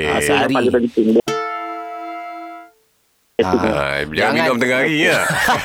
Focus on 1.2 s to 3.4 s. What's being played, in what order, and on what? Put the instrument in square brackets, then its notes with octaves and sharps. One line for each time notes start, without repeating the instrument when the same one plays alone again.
[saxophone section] E4 F5 [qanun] A4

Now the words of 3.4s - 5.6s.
Ah, jangan, minum tengah hari ya.